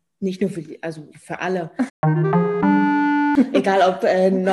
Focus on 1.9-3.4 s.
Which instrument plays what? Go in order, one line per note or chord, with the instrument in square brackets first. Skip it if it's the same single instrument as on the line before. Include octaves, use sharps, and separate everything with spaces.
[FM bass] D#3 [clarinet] D#4
[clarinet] F4
G4
[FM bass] F3 [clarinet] G#4
[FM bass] G3 [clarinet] D4